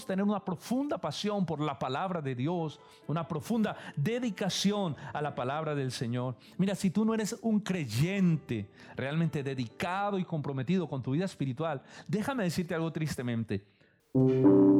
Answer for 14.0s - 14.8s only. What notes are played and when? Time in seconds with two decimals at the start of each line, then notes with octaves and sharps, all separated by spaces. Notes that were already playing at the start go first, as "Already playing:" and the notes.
14.15 C3
14.44 G3 D4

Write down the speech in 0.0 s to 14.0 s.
tener una profunda pasión por la palabra de Dios, una profunda dedicación a la palabra del Señor. Mira, si tú no eres un creyente, realmente dedicado y comprometido con tu vida espiritual, déjame decirte algo tristemente.